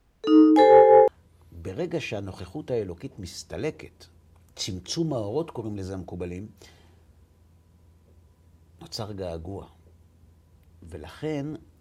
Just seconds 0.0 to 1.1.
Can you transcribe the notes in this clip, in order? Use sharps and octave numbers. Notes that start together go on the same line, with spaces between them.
D#4 A4
G4 A4 C5 G#5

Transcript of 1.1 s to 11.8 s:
ברגע שהנוכחות האלוקית מסתלקת, צמצום האורות קוראים לזה המקובלים, נוצר געגוע. ולכן